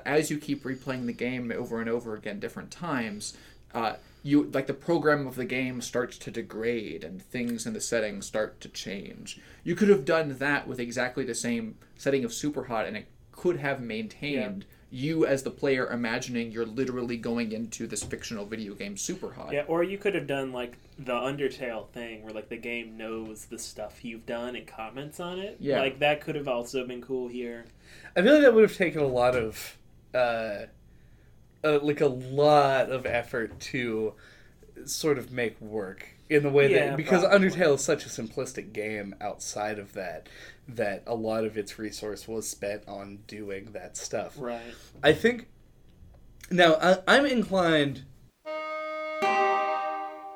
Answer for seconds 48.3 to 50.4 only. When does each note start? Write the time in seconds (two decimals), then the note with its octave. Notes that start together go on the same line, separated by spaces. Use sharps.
48.46 D#4
49.22 G4 C5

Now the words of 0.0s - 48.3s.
as you keep replaying the game over and over again different times, uh, you like the program of the game starts to degrade and things in the setting start to change. You could have done that with exactly the same setting of Superhot, and it could have maintained you as the player imagining you're literally going into this fictional video game Superhot. Yeah, or you could have done like the Undertale thing, where like the game knows the stuff you've done and comments on it. Yeah. like that could have also been cool here. I feel like that would have taken a lot of, uh, uh, like a lot of effort to sort of make work in the way Yeah, that because probably. Undertale is such a simplistic game outside of that that a lot of its resource was spent on doing that stuff. Right. I think now I, I'm inclined